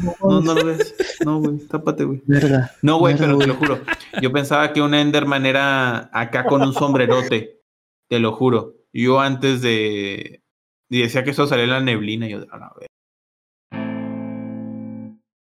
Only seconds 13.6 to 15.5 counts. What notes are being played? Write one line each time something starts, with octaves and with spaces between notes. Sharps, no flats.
A2 E3 A3 C4 E4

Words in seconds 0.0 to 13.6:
no No, lo ves. No, güey, tápate, güey. Verga. No, güey, pero te lo juro. Yo pensaba que un Enderman era acá con un sombrerote. Te lo juro. Yo antes de. Y decía que eso salía en la neblina. y Yo, a la verga.